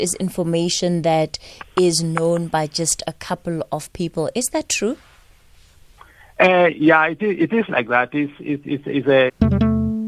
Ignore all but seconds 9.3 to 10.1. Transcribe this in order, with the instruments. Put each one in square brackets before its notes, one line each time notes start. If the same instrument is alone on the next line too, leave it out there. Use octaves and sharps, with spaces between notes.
[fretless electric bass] E2 C3 A3
G3
A3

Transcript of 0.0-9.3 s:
is information that is known by just a couple of people. Is that true? Uh, yeah, it is, it is like that. It's, it's, it's, a,